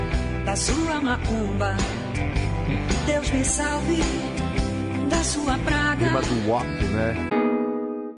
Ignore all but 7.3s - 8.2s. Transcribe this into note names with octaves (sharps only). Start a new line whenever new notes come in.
A#3 B3 D#4 G#4